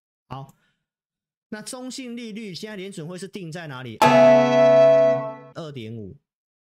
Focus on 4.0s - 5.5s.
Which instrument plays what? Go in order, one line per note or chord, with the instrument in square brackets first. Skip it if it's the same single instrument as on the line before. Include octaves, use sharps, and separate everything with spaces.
[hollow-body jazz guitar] C#3 B3 A5 [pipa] A3 G#4 [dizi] E5